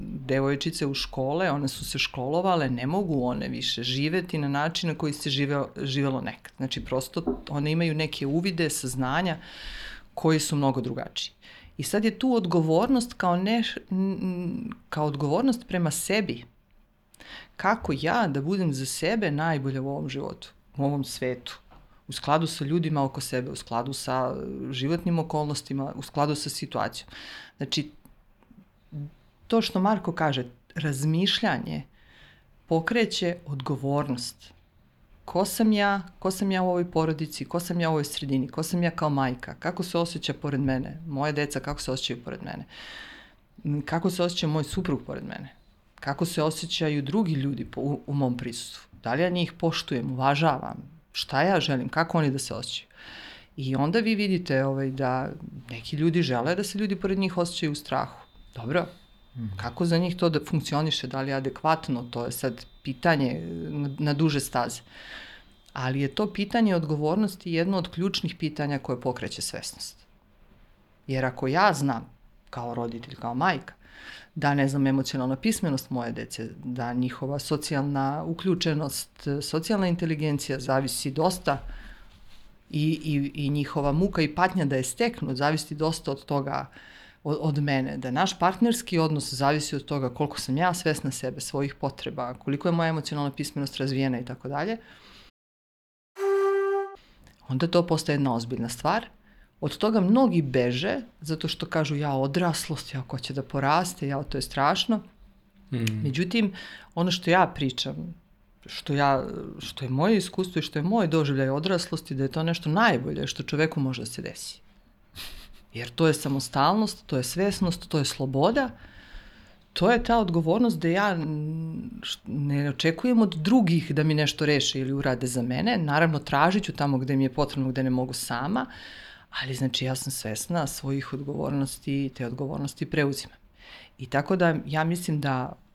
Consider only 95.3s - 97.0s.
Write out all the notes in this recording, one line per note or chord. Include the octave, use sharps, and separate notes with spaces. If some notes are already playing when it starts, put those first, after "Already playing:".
G4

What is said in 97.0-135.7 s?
onda to postaje jedna ozbiljna stvar. Od toga mnogi beže, zato što kažu ja odraslost, ja ko će da poraste, ja to je strašno. Mm. Međutim, ono što ja pričam, što, ja, što je moje iskustvo i što je moj doživljaj odraslosti, da je to nešto najbolje što čoveku može da se desi. Jer to je samostalnost, to je svesnost, to je sloboda, to je ta odgovornost da ja ne očekujem od drugih da mi nešto reše ili urade za mene. Naravno, tražit ću tamo gde mi je potrebno, gde ne mogu sama, ali znači ja sam svesna svojih odgovornosti i te odgovornosti preuzimam. I tako da ja mislim da